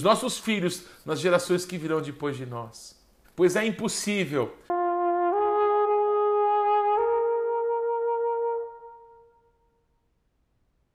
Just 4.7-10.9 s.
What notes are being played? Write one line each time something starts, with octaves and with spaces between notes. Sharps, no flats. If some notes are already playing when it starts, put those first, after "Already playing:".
Already playing: F4
G#4
G#4
A#4